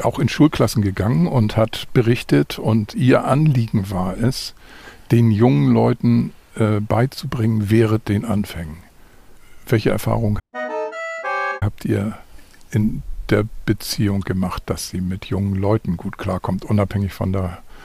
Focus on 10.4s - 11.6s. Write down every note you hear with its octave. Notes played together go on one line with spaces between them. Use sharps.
B3 D#5 F#5
D#4 A4
E5 F6
G4 C5 C#5 G#5